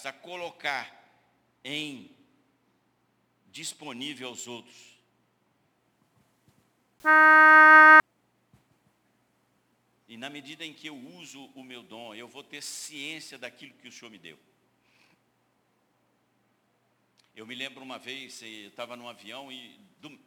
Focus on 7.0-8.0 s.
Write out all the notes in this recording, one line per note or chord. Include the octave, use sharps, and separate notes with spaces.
D#4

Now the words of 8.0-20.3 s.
E na medida em que eu uso o meu dom, eu vou ter ciência daquilo que o Senhor me deu. Eu me lembro uma vez, eu estava num avião e do,